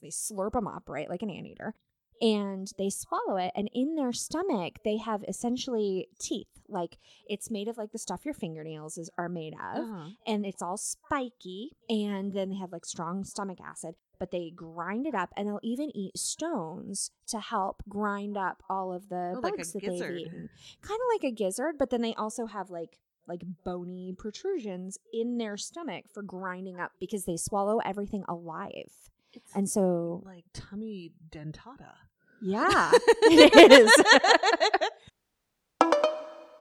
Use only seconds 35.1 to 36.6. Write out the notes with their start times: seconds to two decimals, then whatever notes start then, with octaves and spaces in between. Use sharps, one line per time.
35.81 E4
35.92 D5
36.04 D#5